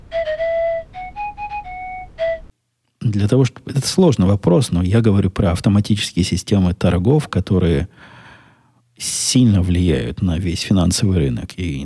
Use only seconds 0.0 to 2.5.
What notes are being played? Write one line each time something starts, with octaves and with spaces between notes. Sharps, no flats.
E5
D#5
E5
F#5
G#5
G#5
G#5
F#5
E5